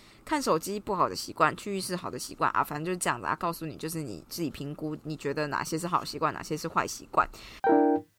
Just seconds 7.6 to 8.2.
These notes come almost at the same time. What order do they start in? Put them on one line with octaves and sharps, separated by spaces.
G5 A#4 E4 D4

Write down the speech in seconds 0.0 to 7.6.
看手机不好的习惯，去浴室好的习惯啊，反正就是这样子啊。告诉你，就是你自己评估，你觉得哪些是好习惯，哪些是坏习惯。